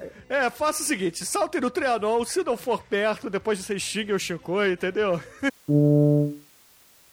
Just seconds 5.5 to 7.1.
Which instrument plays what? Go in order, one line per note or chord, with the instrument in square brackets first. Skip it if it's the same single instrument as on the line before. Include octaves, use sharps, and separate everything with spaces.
[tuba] D3